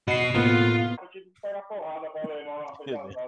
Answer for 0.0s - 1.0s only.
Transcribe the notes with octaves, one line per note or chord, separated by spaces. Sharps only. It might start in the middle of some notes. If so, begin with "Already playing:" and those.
B2 F#4 D#5 C7
A2 C3 A#3 B3 F4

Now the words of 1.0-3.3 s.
que eu tive que sair na porrada para levar na da, da,